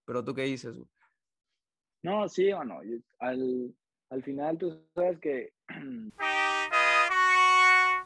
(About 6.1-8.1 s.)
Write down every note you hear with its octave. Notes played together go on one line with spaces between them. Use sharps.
D#4 G4
F4 G#4 B4 D#5 D#6
F#4 C#6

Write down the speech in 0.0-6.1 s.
Pero tú qué dices, No, sí o no, al, al final tú sabes que,